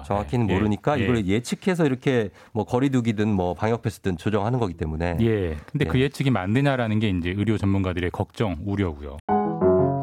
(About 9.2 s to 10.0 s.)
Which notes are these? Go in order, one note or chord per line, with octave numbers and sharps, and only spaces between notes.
G#3 F#5
E3
F#2
C#3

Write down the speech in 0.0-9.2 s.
정확히는 예. 모르니까 예. 이걸 예측해서 이렇게 뭐 거리두기든 뭐 방역 패스든 조정하는 거기 때문에 예. 근데 그 예측이 맞느냐라는 게 이제 의료 전문가들의 걱정, 우려고요.